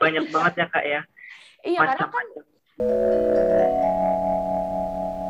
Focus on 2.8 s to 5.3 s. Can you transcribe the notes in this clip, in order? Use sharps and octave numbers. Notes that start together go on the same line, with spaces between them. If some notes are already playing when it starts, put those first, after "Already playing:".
Already playing: A3 B4 D#5
F#4 C#5 E5
D#4 B4 D#5
F#3 C#5 E5
E5
C#4 D#5 F#5
F#3 E5 G#5